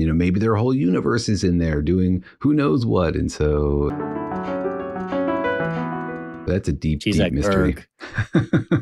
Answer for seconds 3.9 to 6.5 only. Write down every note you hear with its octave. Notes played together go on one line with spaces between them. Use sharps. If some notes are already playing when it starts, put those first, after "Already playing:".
Already playing: F#2 D3
A3
E4
F#3
C#4
G4
C#5
F#3
C#4
E4
B4
E3
B3
F#4
B4